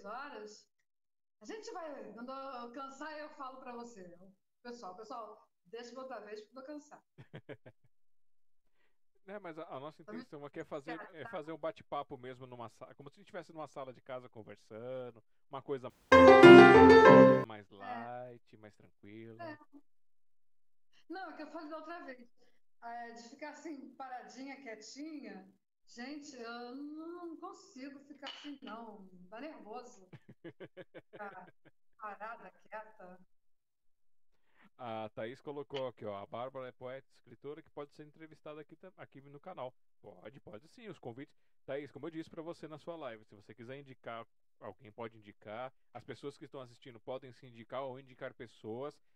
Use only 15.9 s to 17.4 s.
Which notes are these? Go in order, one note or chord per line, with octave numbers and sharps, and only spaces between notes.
F2 C5
G4
C3 G3 F4
G4
F2 A4
A4
C3 G3 C5